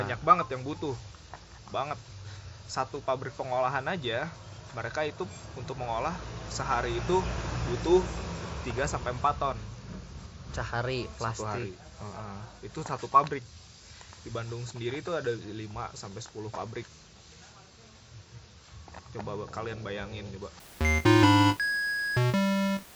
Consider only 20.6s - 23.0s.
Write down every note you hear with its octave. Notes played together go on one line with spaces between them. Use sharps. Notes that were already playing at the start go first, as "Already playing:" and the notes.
D#2 C7
A2 D#4 F4
G#2 D4 B5
G#6
B2
G3